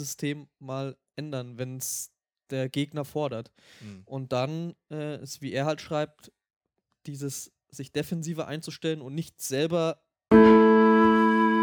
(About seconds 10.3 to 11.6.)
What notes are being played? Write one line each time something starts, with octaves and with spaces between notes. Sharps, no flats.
A3 E4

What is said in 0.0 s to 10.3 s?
System mal ändern, wenn es der Gegner fordert. Mhm. Und dann äh, ist, wie er halt schreibt, dieses sich defensiver einzustellen und nicht selber